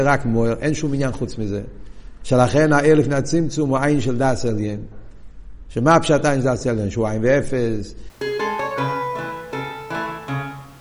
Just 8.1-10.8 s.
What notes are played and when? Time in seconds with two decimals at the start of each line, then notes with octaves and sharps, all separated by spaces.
8.21 G#4
8.39 G#3 A4
8.59 C#5
8.77 C#3 B4
9.15 E3 A3
9.53 C#3 A4
9.90 E3 A3
10.28 C#3